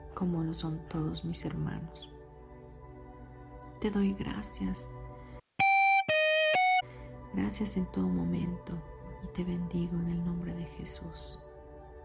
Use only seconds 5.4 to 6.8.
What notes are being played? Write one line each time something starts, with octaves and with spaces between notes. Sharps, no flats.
G5
D#5
F#5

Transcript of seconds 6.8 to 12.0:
gracias en todo momento y te bendigo en el nombre de Jesús.